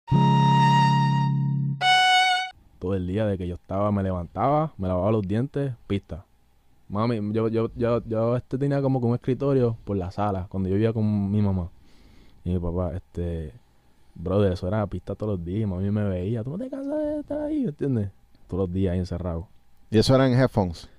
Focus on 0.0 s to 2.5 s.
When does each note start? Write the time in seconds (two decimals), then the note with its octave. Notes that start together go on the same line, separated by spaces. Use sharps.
0.12 C#3 F3 G#3 A#5
1.83 F#5